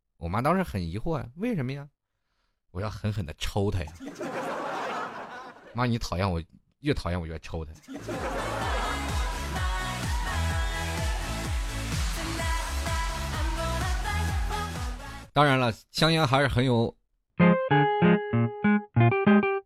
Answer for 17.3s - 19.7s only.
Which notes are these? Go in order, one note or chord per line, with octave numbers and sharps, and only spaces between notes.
F3 G#3 C5
D3 G#4
F3 G#3
A#2
G#3
A#2 F4
G4
G#3 G4
G4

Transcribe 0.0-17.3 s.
我妈当时很疑惑呀，为什么呀？我要狠狠的抽他呀！妈，你讨厌我，越讨厌我越抽他。当然了，香烟还是很有